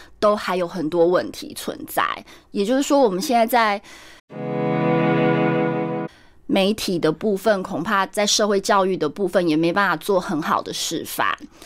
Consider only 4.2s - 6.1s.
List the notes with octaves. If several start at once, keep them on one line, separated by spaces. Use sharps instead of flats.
C#3 E3 G#3 B3